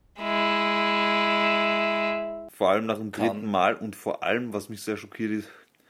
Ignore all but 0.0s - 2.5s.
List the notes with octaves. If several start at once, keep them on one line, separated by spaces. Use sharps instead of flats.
G#3 E4